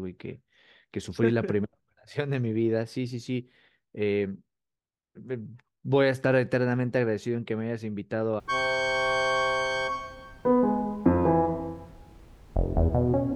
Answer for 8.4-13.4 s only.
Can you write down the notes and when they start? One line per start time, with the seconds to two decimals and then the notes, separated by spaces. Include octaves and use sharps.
8.49 C3 C#6 G6
10.45 B3
10.63 G#3
11.06 F2
11.25 E3
12.56 F1
12.77 E2
12.94 B2
13.14 C#4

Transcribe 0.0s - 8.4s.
güey, que, que sufrí la primera operación de mi vida. Sí, sí, sí. Eh, eh, voy a estar eternamente agradecido en que me hayas invitado